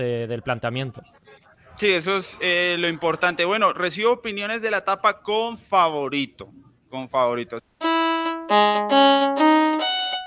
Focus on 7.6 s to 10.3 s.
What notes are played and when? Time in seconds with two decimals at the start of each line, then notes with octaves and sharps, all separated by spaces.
7.82 E4
8.49 G#3
8.90 C#4
9.37 D#4
9.80 F#5